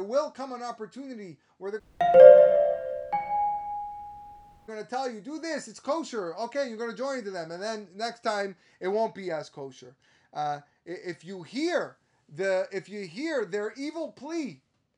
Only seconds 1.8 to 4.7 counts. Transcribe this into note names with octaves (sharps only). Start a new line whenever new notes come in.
F5
C5
D5
E5
G#5